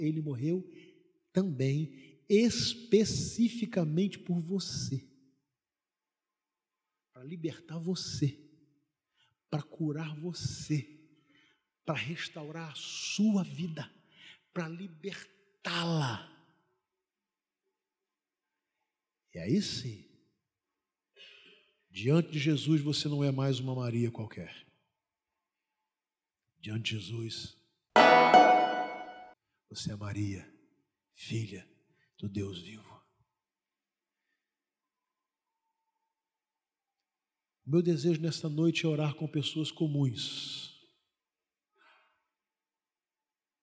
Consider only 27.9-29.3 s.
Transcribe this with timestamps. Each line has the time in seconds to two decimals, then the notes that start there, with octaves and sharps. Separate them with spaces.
27.96 E3 B3 B4
28.34 F#5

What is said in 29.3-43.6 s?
você é Maria, filha do Deus vivo. Meu desejo nesta noite é orar com pessoas comuns.